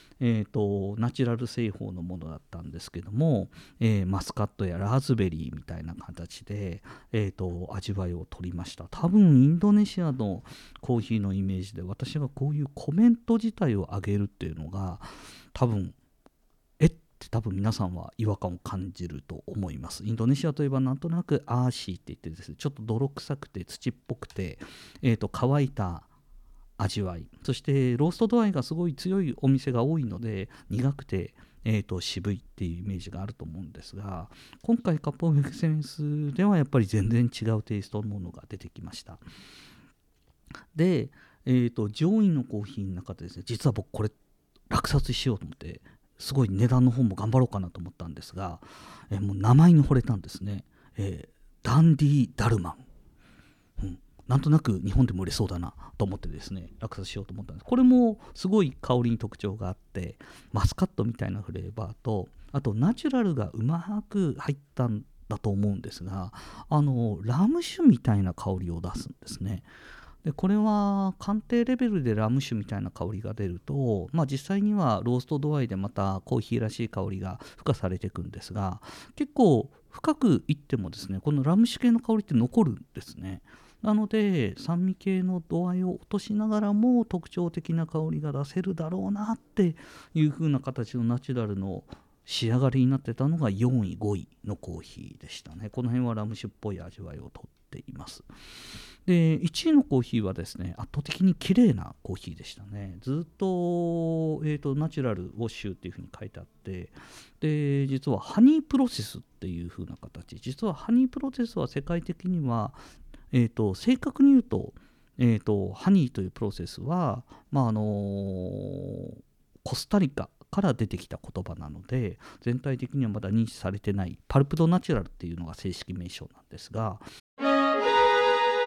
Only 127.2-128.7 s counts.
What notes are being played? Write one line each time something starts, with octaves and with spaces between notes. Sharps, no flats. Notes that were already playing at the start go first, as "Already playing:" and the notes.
C#4 D#5
G#4 B4 A#5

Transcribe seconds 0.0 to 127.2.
えーと、ナチュラル製法のものだったんですけども、えー、マスカットやラズベリーみたいな形で、えーと味わいを取りました。多分インドネシアのコーヒーのイメージで私がこういうコメント自体を上げるっていうのが多分って多分皆さんは違和感を感じると思います。インドネシアといえばなんとなくアーシーって言ってですね、ちょっと泥臭くて土っぽくて、えー、と乾いた味わい、そしてロースト度合いがすごい強いお店が多いので、苦くて、えー、と渋いっていうイメージがあると思うんですが、今回カップオブエクセンスではやっぱり全然違うテイストのものが出てきました。で、えー、と上位のコーヒーの中でですね、実は僕これ落札しようと思ってすごい値段の方も頑張ろうかなと思ったんですが、えー、もう名前に惚れたんですね、えー、ダンディ・ダルマン、うん、なんとなく日本でも売れそうだなと思ってですね落札しようと思ったんです。これもすごい香りに特徴があってマスカットみたいなフレーバーとあとナチュラルがうまく入ったんだと思うんですがあのラム酒みたいな香りを出すんですね。でこれは鑑定レベルでラム酒みたいな香りが出ると、まあ、実際にはロースト度合いでまたコーヒーらしい香りが付加されていくんですが結構深くいってもですねこのラム酒系の香りって残るんですね。なので酸味系の度合いを落としながらも特徴的な香りが出せるだろうなっていう風な形のナチュラルの 仕上がりになってたのが4位5位のコーヒーでしたね。この辺はラム酒っぽい味わいをとっています。で1位のコーヒーはですね圧倒的に綺麗なコーヒーでしたね。ずっと,、えーと、ナチュラルウォッシュっていうふうに書いてあってで実はハニープロセスっていう風な形。実はハニープロセスは世界的には、えーと、正確に言うと,、えーと、ハニーというプロセスは、まああの、コスタリカから出てきた言葉なので全体的にはまだ認知されてないパルプドナチュラルっていうのが正式名称なんですが